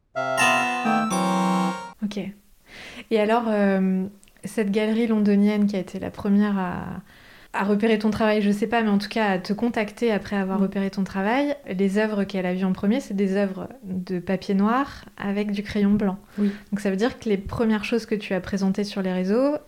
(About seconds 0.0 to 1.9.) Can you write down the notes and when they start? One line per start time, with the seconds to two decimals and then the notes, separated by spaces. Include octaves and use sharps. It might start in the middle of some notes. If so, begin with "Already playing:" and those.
0.16 C3 E5 F5
0.38 F3 B3 A5 A#5 C6
0.85 D#3 A3 A#3 G5 E6
1.11 E3 F#3 C4 A#4 C5 C#5 D6